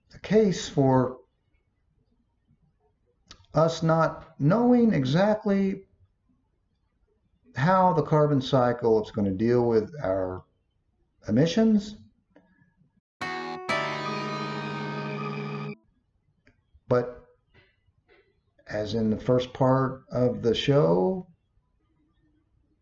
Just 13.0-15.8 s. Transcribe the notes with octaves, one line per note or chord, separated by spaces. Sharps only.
E2 F#4
D2 D#4 E4 G4 D5 A5 C6 C#6
G#3 D6 D#6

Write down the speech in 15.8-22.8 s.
but as in the first part of the show,